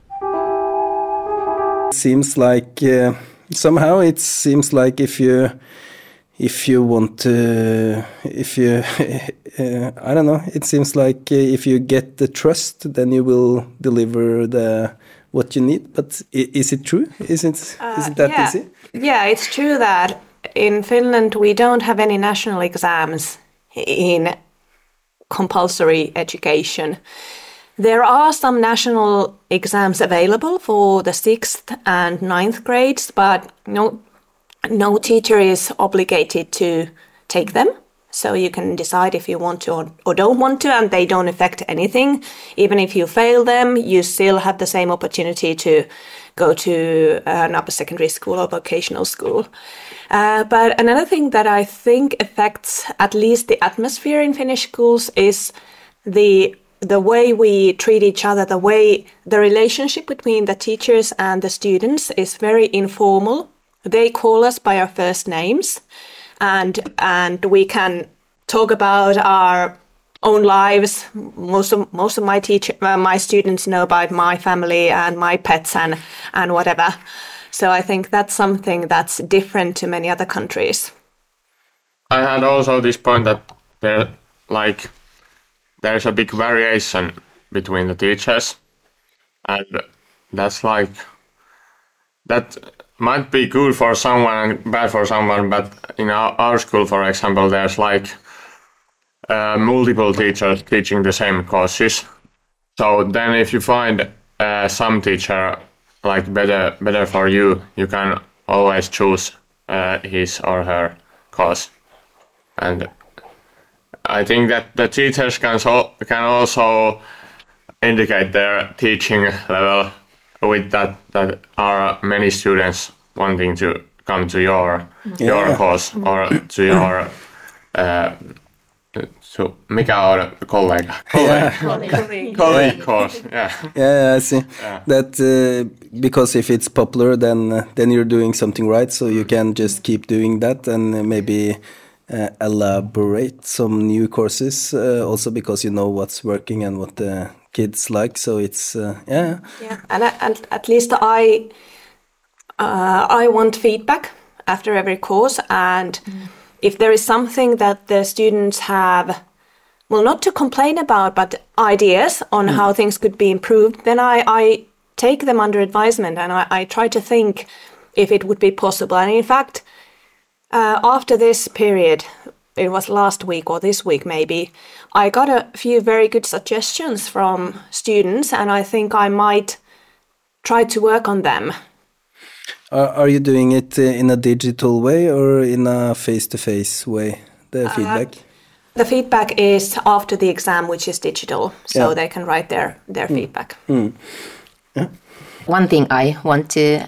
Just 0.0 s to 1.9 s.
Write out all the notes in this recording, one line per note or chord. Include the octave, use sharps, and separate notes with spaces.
G5
G4 G#5
E4
G4
G#4
G4
E4
G4